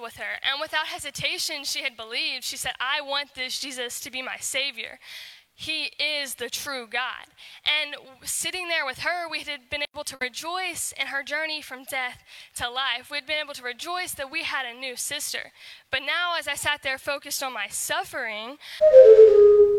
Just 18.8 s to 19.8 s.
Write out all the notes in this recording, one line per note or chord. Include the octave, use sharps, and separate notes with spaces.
D#5
C5
A4
A4
G#4